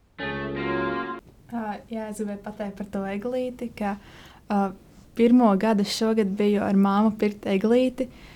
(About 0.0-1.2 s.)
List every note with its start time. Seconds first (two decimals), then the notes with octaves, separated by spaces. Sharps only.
0.20 C#2 A3 C#4 G#4
0.56 F#3 A#3 F4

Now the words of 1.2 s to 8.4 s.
Uh, jā, es gribēju pateikt par to eglīti, ka uh, pirmo gadu šogad biju ar māmu pirkt eglīti,